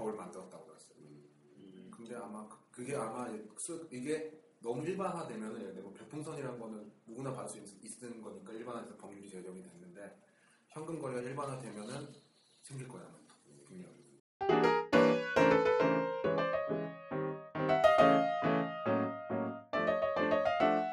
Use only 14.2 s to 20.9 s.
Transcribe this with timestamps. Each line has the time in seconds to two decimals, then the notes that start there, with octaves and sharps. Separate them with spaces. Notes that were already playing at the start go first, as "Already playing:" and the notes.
14.41 G4
14.49 E3 G3 A#3 D4 F#4 G#4
14.64 G#4 A#4
14.92 E3 G3 A#3 D4 B4 C#5
15.36 C#3 E3 A3 D4 A#4 C5
15.51 A4 B4
15.65 A4 B4
15.80 C#3 E3 A3 D4 A#4 C5
16.24 C#3 E3 G#3 B4 C#5
16.38 C5 D5
16.53 C#5 D#5
16.67 C#3 E3 G#3
17.11 D#3 G3 C4
17.55 D#3 G3 C4
17.69 E5 F#5
17.84 D#5 F5
17.98 C#3 E3 A3 C#4 D#5 F5
18.42 C#3 E3 A3 C#4
18.85 A2 F#3 A#3 C#4
19.29 A2 F#3 A#3 C#4
19.73 F3 A3 D4 D5 E5
19.87 C#5 D#5
20.02 C#5 D#5
20.16 F3 A3 D4 C5 D5
20.31 C#5 D#5
20.45 D#5 F5
20.60 F3 A3 D4 E5 F#5